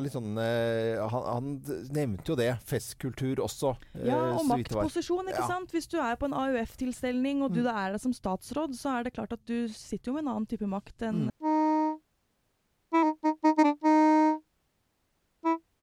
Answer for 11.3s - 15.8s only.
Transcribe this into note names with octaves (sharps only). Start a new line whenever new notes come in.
D#4
E4
D#4
D#4
D#4
D#4
D4
D#4
E4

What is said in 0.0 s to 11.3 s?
litt sånn uh, han, han nevnte jo det. Festkultur også. ja, og maktposisjon, ikke Ja. Sant. Hvis du er på en AUF-tilstelning, og du mm. er der som statsråd, så er det klart at du sitter jo med en annen type makt enn Mm.